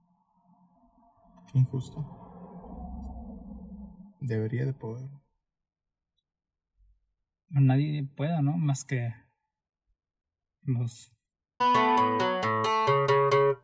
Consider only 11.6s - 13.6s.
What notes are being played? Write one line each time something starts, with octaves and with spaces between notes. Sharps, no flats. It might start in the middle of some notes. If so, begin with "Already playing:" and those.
Already playing: B3
A3
A2
F#3
A2
A3
C#3
C#3
C#3